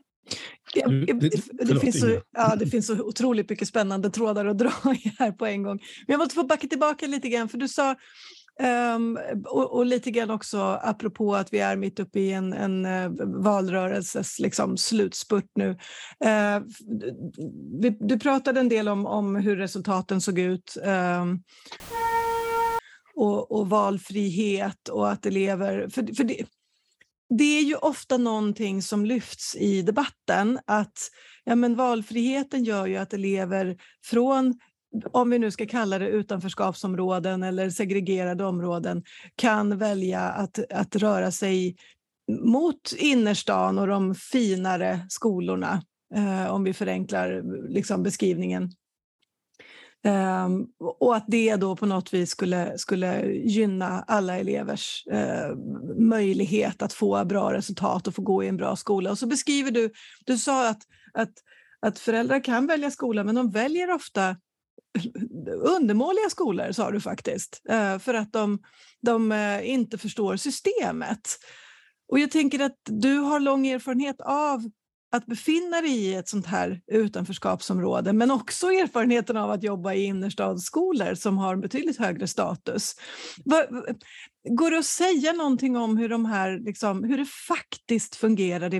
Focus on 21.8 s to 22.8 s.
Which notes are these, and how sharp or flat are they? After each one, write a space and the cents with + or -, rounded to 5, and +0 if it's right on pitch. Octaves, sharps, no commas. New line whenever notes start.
A#4 -25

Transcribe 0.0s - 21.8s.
Ja, det, det, finns så, ja, det finns så otroligt mycket spännande trådar att dra i här på en gång. Men jag måste få backa tillbaka lite grann, för du sa Um, och, och, lite grann också apropå att vi är mitt uppe i en, en uh, valrörelses liksom, slutspurt nu. Uh, vi, du pratade en del om, om hur resultaten såg ut um,